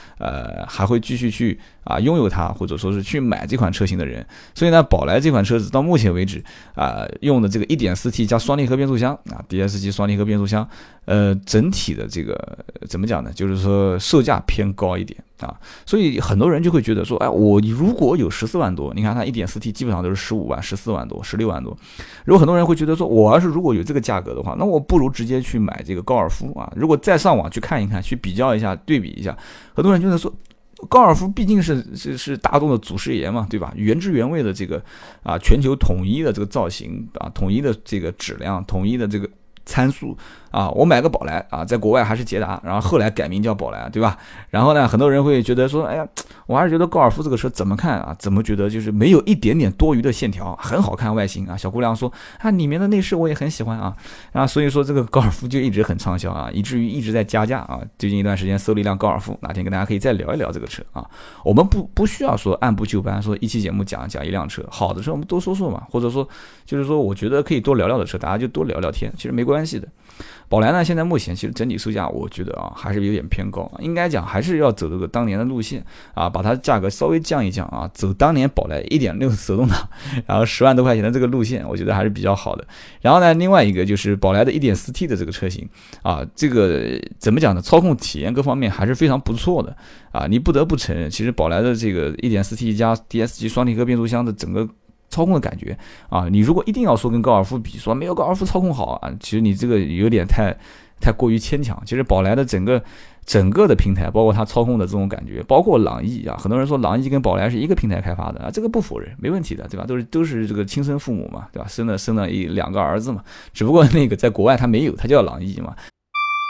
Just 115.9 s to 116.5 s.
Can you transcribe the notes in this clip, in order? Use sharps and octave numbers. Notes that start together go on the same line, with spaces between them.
D6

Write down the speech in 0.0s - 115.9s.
呃，还会继续去啊拥有它，或者说是去买这款车型的人。所以呢，宝来这款车子到目前为止 啊，用的这个 1.4T 加双离合变速箱啊，DSG 双离合变速箱，呃，整体的这个怎么讲呢？就是说售价偏高一点。啊，所以很多人就会觉得说，哎，我如果有十四万多，你看它一点四 T 基本上都是十五万、十四万多、十六万多。如果很多人会觉得说，我要是如果有这个价格的话，那我不如直接去买这个高尔夫啊。如果再上网去看一看，去比较一下、对比一下，很多人就在说，高尔夫毕竟是是是大众的祖师爷嘛，对吧？原汁原味的这个啊，全球统一的这个造型啊，统一的这个质量，统一的这个参数。啊，我买个宝来啊，在国外还是捷达，然后后来改名叫宝来，对吧？然后呢，很多人会觉得说，哎呀，我还是觉得高尔夫这个车怎么看啊？怎么觉得就是没有一点点多余的线条，很好看外形啊。小姑娘说，啊，里面的内饰我也很喜欢啊。然后所以说这个高尔夫就一直很畅销啊，以至于一直在加价啊。最近一段时间搜了一辆高尔夫，哪天跟大家可以再聊一聊这个车啊。我们不不需要说按部就班，说一期节目讲讲一辆车，好的车我们多说说嘛，或者说就是说我觉得可以多聊聊的车，大家就多聊聊天，其实没关系的。宝来呢，现在目前其实整体售价，我觉得啊，还是有点偏高，应该讲还是要走这个当年的路线啊，把它价格稍微降一降啊，走当年宝来一点六手动挡，然后十万多块钱的这个路线，我觉得还是比较好的。然后呢，另外一个就是宝来的一点四 T 的这个车型 啊，这个怎么讲呢？操控体验各方面还是非常不错的 啊，你不得不承认，其实宝来的这个一点四 T 加 DSG 双离合变速箱的整个。操控的感觉啊。你如果一定要说跟高尔夫比，说没有高尔夫操控好啊，其实你这个有点太太过于牵强。其实宝来的整个。整个的平台，包括它操控的这种感觉，包括朗逸啊，很多人说朗逸跟宝来是一个平台开发的啊，这个不否认，没问题的，对吧？都是都是这个亲生父母嘛，对吧？生了生了一两个儿子嘛，只不过那个在国外他没有，他叫朗逸嘛。